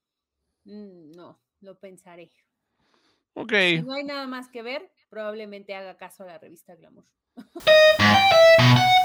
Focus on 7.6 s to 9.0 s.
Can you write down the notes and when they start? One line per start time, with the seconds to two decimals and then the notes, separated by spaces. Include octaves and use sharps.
7.68 D#5
8.00 G#2
8.14 G5
8.32 E5
8.59 B2
8.76 F#5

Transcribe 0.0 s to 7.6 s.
no, lo pensaré. Ok, Si no hay nada más que ver, probablemente haga caso a la revista Glamour.